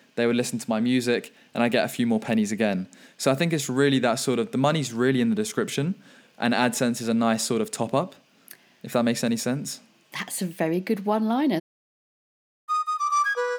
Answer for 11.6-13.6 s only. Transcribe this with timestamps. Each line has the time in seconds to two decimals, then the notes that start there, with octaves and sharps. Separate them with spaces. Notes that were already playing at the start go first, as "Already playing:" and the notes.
12.69 D#6
12.87 D#6
12.99 D6
13.11 D6
13.25 G#6
13.36 B4